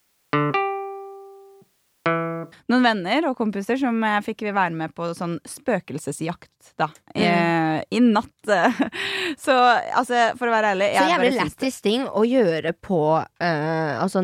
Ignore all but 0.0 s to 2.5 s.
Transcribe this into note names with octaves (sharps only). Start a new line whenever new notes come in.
D3
G4
E3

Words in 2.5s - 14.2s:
Noen venner og kompiser som jeg fikk være med på sånn spøkelsesjakt, da. eh, I natt. Så altså, for å være ærlig Så jævlig lættis ting å gjøre på eh, Altså